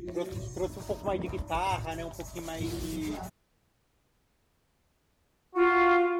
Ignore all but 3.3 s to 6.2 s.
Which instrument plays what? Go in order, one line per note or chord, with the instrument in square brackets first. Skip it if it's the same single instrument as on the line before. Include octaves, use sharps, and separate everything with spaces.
[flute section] F4 [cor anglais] F#4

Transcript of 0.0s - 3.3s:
Trouxe, trouxe um pouco mais de guitarra, né? Um pouquinho mais de...